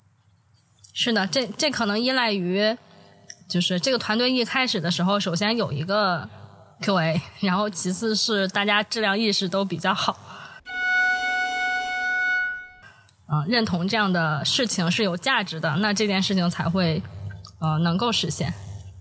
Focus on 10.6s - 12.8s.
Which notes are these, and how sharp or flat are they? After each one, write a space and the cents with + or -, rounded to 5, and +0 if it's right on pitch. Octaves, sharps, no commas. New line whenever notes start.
F#5 -10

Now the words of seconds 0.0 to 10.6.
是的，这这可能依赖于，就是这个团队一开始的时候，首先有一个 QA，然后其次是大家质量意识都比较好，